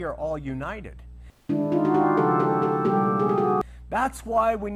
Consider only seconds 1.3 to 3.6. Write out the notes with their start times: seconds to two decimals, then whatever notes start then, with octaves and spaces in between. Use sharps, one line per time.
1.49 D#3 G#3 D4 E4
1.72 D#4 F4
1.85 F#4
1.94 F4 G4
2.17 C#3 F3 G#3 G4 A4
2.40 G4 A4
2.62 G4 A4
2.85 B2 G3 A#3 G4 A4
3.20 G#4
3.29 G4
3.38 F#4 G#4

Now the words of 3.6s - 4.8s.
That's why when